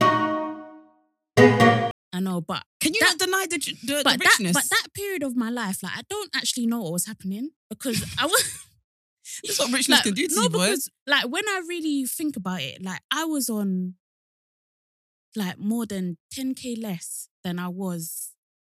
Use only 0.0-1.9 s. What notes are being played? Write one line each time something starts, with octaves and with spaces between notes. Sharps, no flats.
D#4 F#4
G#3 B3
F#3 A#3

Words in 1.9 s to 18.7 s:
I know, but Can you That- not deny the, the, but the that richness? but that period of my life, like I don't actually know what was happening because I was That's what richness like, can do to no, you, boy. because like when I really think about it, like I was on like more than 10k less than I was